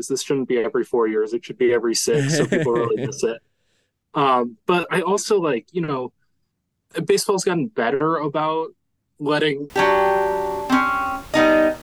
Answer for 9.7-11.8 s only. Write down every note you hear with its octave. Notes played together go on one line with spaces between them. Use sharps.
F#3 D4 G4
C4 C#4
G3 B3 D#4 D#5